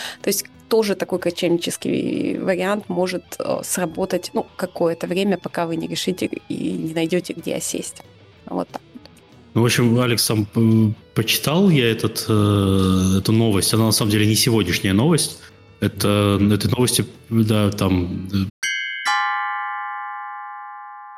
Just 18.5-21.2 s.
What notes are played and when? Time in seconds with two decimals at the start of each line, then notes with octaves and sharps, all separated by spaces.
18.63 G6 G#6 C7 C#7 F#7 G7
19.06 G#5 C6 D6 F6 A6 B6